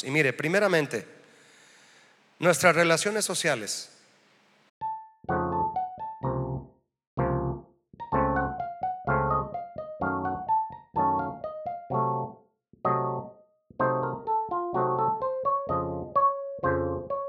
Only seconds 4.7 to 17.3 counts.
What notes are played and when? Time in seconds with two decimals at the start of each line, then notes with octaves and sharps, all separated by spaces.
4.81 A5
5.29 F2 C#3 F3 A3 D#4 F#5
5.52 A5
5.76 F#5
5.99 A5
6.23 C#2 C3 F3 A#3 A#5
7.17 C#2 C3 F3 A#3
8.00 A#5
8.12 C#2 C#3 A3 C4 A5
8.36 F#5
8.60 F5
8.83 F#5
9.07 C#2 C#3 A3 C4 F5
9.31 D#5
9.54 F5
9.78 D#5
10.01 F#2 D#3 F#3 A3 C#4 F5
10.25 F#5
10.49 A5
10.72 A#5
10.96 F#2 D#3 F#3 A3 C#4 A5
11.19 F5
11.44 D#5
11.66 F5
11.90 C3 F#3 A3
12.85 C3 F#3 A3 D#5
13.79 C3 F#3 A3 C4 D#4 C5
14.03 A#4
14.27 A4
14.51 F4
14.74 C3 F#3 A3 C4 D#4 F#4
14.99 A4
15.22 C5
15.45 C#5
15.69 F2 C#3 F3 D#5
16.16 C#5
16.63 F2 C#3 F3 C5
17.10 C#5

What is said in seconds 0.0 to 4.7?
Y mire, primeramente, nuestras relaciones sociales,